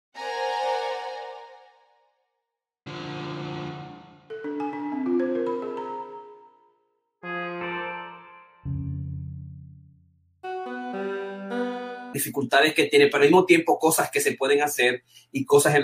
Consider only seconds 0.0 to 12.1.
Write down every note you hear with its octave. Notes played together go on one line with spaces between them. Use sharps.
A#4 C5 D5 F#5 G#5 A#5
D3 F3
A4
D4
G#5
D4
C4
F4
C5
A#4
B5
G#4
A#5
F3 G#4
A4 A#4 C5 D5
F2 C#3
F#4
B3
G3
B3